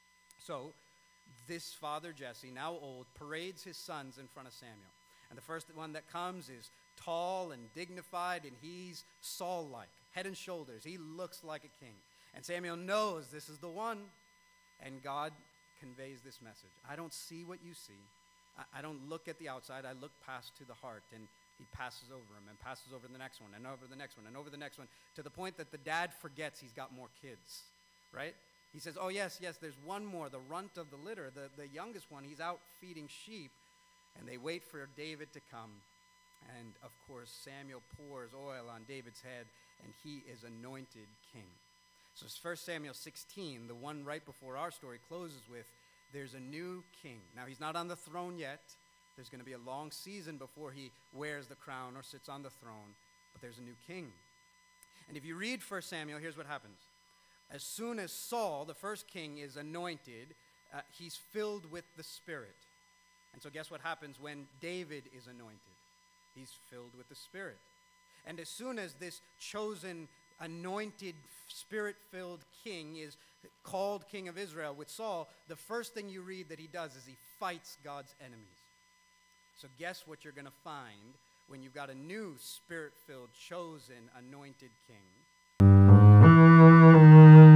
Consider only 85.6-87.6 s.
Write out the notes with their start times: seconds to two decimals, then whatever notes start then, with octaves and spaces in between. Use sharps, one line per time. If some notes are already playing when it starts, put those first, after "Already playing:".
Already playing: G2
85.88 G#2
86.23 E3
86.94 D#3